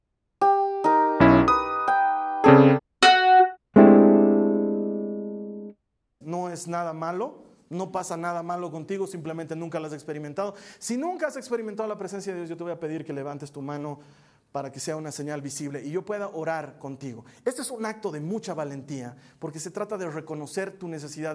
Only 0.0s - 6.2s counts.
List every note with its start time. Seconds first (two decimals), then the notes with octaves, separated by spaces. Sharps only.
0.41 G4
0.84 D#4 A#4
1.20 B1 C#4 E4
1.48 B4 D#6
1.88 G5
2.44 C#3 C4 G#4 A4 D5
3.03 F#4
3.76 G#3 A3 C4 D4 E4 G4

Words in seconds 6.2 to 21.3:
no es nada malo. No pasa nada malo contigo, simplemente nunca lo has experimentado. Si nunca has experimentado la presencia de Dios, yo te voy a pedir que levantes tu mano para que sea una señal visible y yo pueda orar contigo. Este es un acto de mucha valentía porque se trata de reconocer tu necesidad